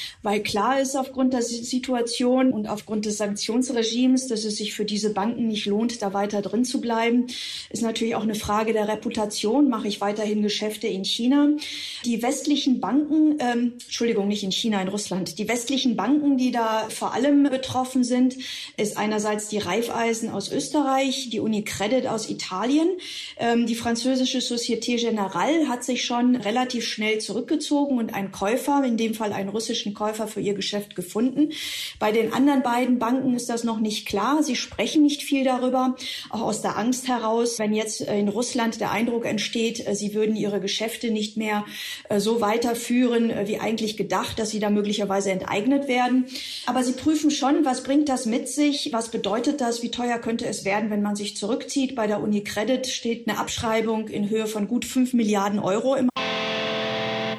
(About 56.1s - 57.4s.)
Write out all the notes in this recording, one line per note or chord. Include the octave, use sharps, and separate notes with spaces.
A3 C4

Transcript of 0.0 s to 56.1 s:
Weil klar ist aufgrund der Situation und aufgrund des Sanktionsregimes, dass es sich für diese Banken nicht lohnt, da weiter drin zu bleiben, ist natürlich auch eine Frage der Reputation. Mache ich weiterhin Geschäfte in China? Die westlichen Banken, ähm, Entschuldigung, nicht in China, in Russland, die westlichen Banken, die da vor allem betroffen sind, ist einerseits die Raiffeisen aus Österreich, Österreich, die Uni Credit aus Italien. Ähm, die französische Société Générale hat sich schon relativ schnell zurückgezogen und einen Käufer, in dem Fall einen russischen Käufer für ihr Geschäft gefunden. Bei den anderen beiden Banken ist das noch nicht klar. Sie sprechen nicht viel darüber, auch aus der Angst heraus, wenn jetzt in Russland der Eindruck entsteht, äh, sie würden ihre Geschäfte nicht mehr äh, so weiterführen, äh, wie eigentlich gedacht, dass sie da möglicherweise enteignet werden. Aber sie prüfen schon, was bringt das mit sich, was bedeutet das, wie teuer könnte es es werden, wenn man sich zurückzieht. Bei der Uni Credit steht eine Abschreibung in Höhe von gut fünf Milliarden Euro im